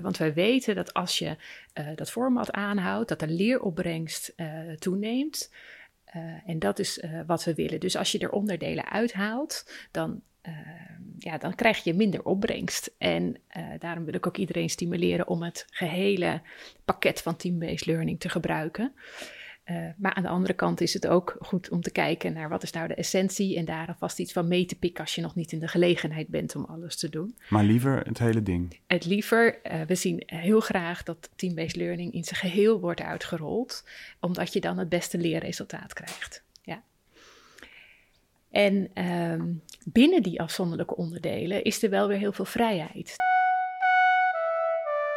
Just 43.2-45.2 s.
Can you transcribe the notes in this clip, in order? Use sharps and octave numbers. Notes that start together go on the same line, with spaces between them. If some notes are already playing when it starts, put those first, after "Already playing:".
Already playing: F#5
F#5
E5
D5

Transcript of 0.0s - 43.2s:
Want wij weten dat als je uh, dat format aanhoudt, dat de leeropbrengst uh, toeneemt. en dat is wat we willen. Dus als je er onderdelen uithaalt, dan, ja, dan krijg je minder opbrengst. En daarom wil ik ook iedereen stimuleren om het gehele pakket van team-based learning te gebruiken. Uh, maar aan de andere kant is het ook goed om te kijken naar wat is nou de essentie en daar alvast iets van mee te pikken als je nog niet in de gelegenheid bent om alles te doen. Maar liever het hele ding. Het liever, uh, we zien heel graag dat team-based learning in zijn geheel wordt uitgerold, omdat je dan het beste leerresultaat krijgt. En um, binnen die afzonderlijke onderdelen is er wel weer heel veel vrijheid.